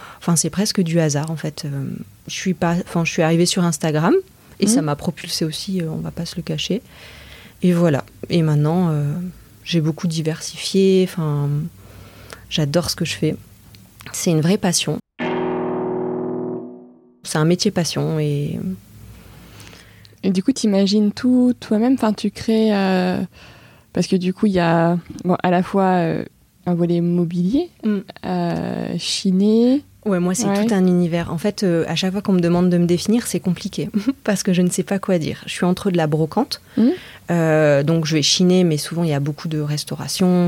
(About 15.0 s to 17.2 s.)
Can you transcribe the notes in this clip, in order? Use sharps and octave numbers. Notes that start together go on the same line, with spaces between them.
B2 E3 F#3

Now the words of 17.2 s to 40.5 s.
C'est un métier passion et et du coup, tu imagines tout toi-même, enfin, tu crées. Euh, parce que du coup, il y a bon, à la fois euh, un volet mobilier, mm. euh, chiné. Ouais, moi, c'est tout un univers. En fait, à chaque fois qu'on me demande de me définir, c'est compliqué parce que je ne sais pas quoi dire. Je suis entre de la brocante, mm. donc je vais chiner, mais souvent il y a beaucoup de restauration.